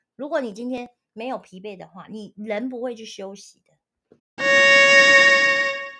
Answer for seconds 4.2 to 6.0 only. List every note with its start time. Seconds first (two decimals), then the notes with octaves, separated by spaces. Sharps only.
4.42 C#5 A#6